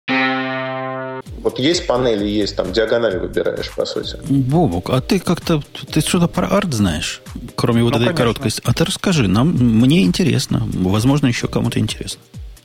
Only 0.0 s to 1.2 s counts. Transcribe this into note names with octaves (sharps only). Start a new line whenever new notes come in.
C3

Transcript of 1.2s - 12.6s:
вот есть панели, есть там диагонали выбираешь, по сути. Бобук, а ты как-то, ты что-то про арт знаешь, кроме вот ну, этой конечно. короткости. А ты расскажи, нам, мне интересно, возможно, еще кому-то интересно.